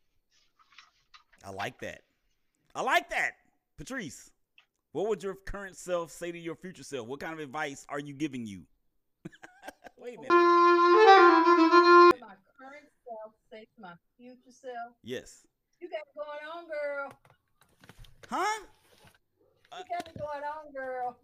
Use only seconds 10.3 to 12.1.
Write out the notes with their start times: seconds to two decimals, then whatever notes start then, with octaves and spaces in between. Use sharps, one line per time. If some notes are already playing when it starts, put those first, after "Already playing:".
Already playing: F4
10.93 A4
11.05 G4
11.16 F4
11.28 E4
11.43 F4
11.56 E4
11.69 F4
11.82 F4